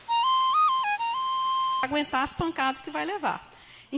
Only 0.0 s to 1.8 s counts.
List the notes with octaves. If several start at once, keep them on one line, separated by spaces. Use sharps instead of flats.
A#5
C6
D#6
C6
G#5
A#5
C6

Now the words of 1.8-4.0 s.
aguentar as pancadas que vai levar. Em